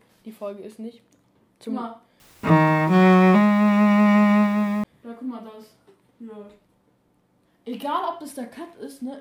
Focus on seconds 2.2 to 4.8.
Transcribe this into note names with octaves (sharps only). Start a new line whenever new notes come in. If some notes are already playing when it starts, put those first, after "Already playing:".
D#3
F#3
G#3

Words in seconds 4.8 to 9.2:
ja, guck mal, das. Ja. Egal, ob das der Cut ist, ne?